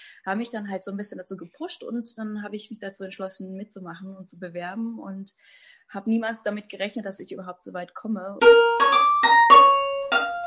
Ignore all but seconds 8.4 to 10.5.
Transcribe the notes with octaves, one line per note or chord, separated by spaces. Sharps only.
A#4
C#5
D6
A#5
C#5
F5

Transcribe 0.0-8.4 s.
haben mich dann halt so ein bisschen dazu gepusht. Und dann habe ich mich dazu entschlossen, mitzumachen und zu bewerben. Und habe niemals damit gerechnet, dass ich überhaupt so weit komme.